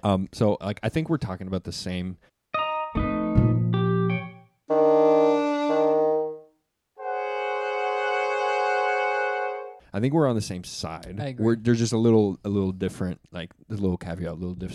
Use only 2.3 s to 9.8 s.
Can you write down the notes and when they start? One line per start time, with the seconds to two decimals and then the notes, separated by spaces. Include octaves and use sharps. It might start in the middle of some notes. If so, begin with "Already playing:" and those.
2.54 D#5 A#5
2.95 F3 A3 C4 D#4 B4
3.35 A#2 F3
3.74 G4
4.10 C#5 G5
4.70 D#3 D4
5.69 D#3
6.99 G#4 A#4 C5 C#5 F#5